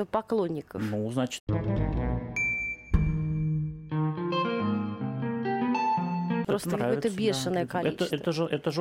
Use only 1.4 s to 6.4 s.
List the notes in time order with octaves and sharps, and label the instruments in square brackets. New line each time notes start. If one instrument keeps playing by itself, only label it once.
[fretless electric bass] G#2 E3
A2 G3
G1 D#3
A#1 B2
[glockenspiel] D7
[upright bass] D#3
[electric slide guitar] D#3
F3
C5
A#3
G#2
C3
A#3
G4
B3
A5
F3
A#3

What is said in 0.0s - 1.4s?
поклонников. Ну, значит,